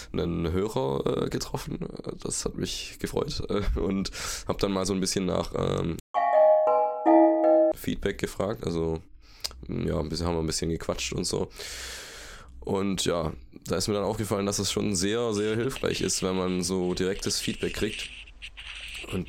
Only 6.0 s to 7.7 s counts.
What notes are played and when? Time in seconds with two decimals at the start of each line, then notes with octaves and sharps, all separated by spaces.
6.14 E5 F5 G5 G#5 C#6
6.33 D#5 G5 G#5
6.67 B4 G#5 C6
7.06 E4 A4 D#5 F5 G#5
7.44 B4 D#5 G5